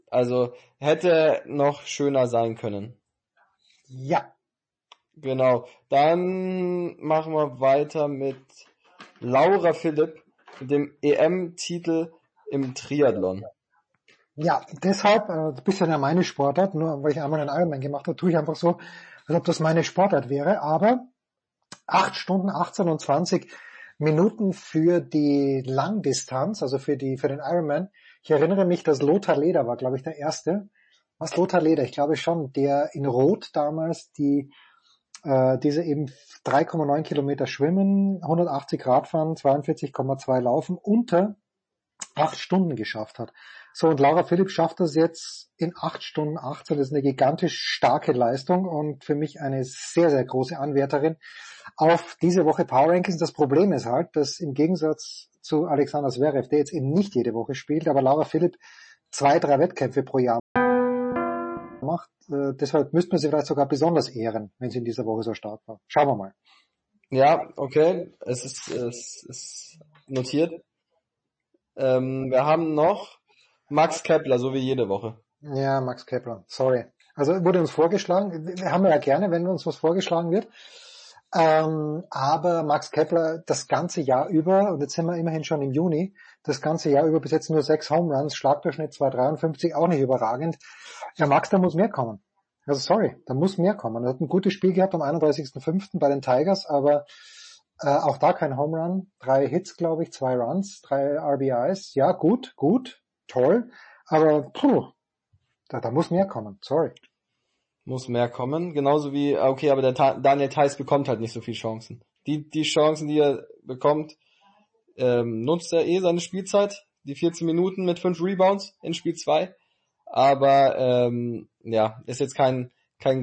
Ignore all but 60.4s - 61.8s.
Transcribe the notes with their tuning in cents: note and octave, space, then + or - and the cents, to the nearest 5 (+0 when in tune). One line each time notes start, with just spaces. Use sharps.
B3 +0 G5 +0
F4 -30 D5 +0